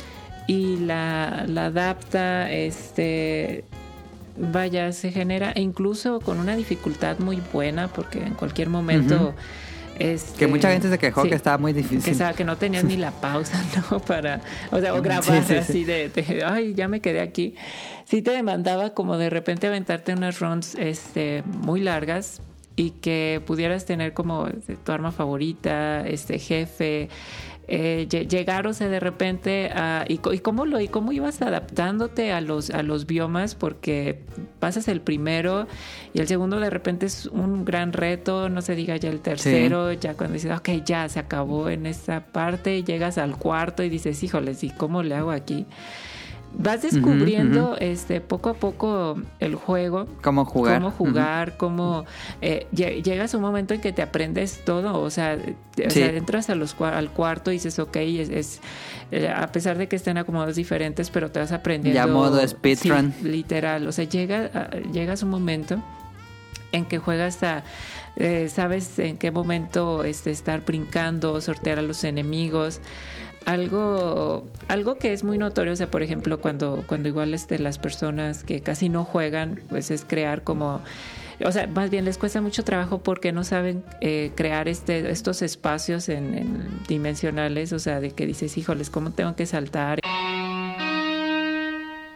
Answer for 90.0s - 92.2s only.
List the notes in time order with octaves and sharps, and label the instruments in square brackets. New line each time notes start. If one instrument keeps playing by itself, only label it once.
[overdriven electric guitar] F#3 C#5
D#4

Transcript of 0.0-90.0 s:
y la, la adapta, este, vaya, se genera, e incluso con una dificultad muy buena, porque en cualquier momento... Este, Que mucha gente se quejó sí. que estaba muy Que, difícil. sa- que no tenías ni la pausa, ¿no? Para, o sea, o grabar sí, sí. así de, de, ay, ya me quedé aquí. Sí te demandaba como de repente aventarte unas runs este, muy largas y que pudieras tener como tu arma favorita, este jefe, eh, lle- llegar, o sea, de repente a, y, y cómo lo y cómo ibas adaptándote a los a los biomas porque pasas el primero y el segundo de repente es un gran reto, no se diga ya el tercero, ya cuando dices, ok, ya se acabó en esta parte, llegas al cuarto y dices, híjoles, ¿y cómo le hago aquí? Vas descubriendo este poco a poco el juego, ¿Cómo jugar? cómo jugar, cómo eh, lle- llegas a un momento en que te aprendes todo, o sea, o Sí. sea, entras a los, cua- al cuarto y dices, ok, es, es, eh, a pesar de que estén acomodados diferentes, pero te vas aprendiendo. Ya modo speedrun. Sí, literal, o sea, llega, a- llegas a un momento en que juegas a eh, sabes en qué momento este, estar brincando, sortear a los enemigos. Algo, algo que es muy notorio, o sea, por ejemplo, cuando, cuando igual este, las personas que casi no juegan, pues es crear como o sea, más bien les cuesta mucho trabajo porque no saben eh, crear este, estos espacios en, dimensionales, o sea, de que dices, híjoles, ¿cómo tengo que saltar?